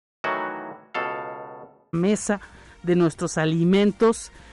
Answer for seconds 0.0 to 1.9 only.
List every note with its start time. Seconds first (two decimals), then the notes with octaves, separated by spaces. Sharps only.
0.24 A2 D#3 E3 F#3 F#4
0.94 C#2 B2 A4 F5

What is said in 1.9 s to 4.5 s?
mesa, de nuestros alimentos.